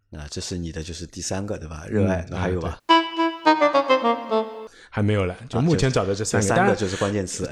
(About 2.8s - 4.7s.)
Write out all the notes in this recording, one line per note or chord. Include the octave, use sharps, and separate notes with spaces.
E4
E4
D#4
D4
C#4
C4
A#3
A3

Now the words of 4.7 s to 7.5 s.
对还没有了，就目前找的这三个，当然这三个就是关键词。